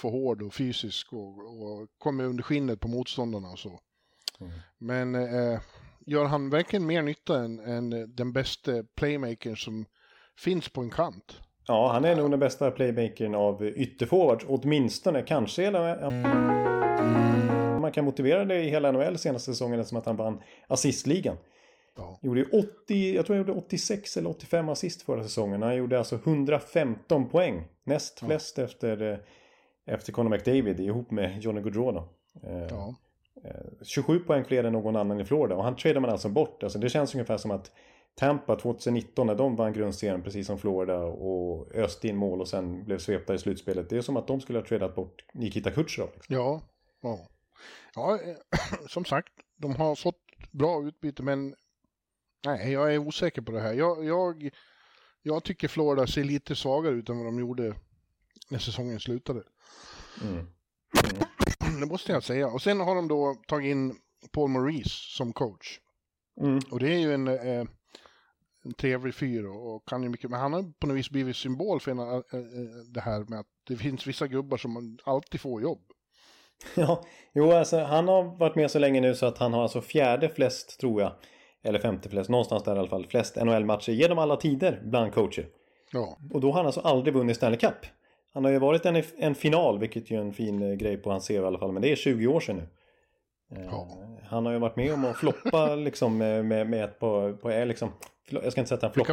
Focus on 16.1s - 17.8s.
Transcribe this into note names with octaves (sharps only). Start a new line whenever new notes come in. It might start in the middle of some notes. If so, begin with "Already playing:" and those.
Already playing: B2
C#4
B3 D#4
G#4 B4
F#4 A#4
F4 G#4
A#2 D#4 F#4
C#4 F4
B3
A#3 C#4